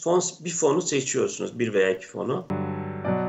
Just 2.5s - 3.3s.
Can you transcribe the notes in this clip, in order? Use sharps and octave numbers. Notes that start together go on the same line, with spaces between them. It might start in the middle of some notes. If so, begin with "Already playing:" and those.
Already playing: G2 D3 F#3
B2 F#3 D5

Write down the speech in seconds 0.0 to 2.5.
Fon, bir fonu seçiyorsunuz. Bir veya iki fonu.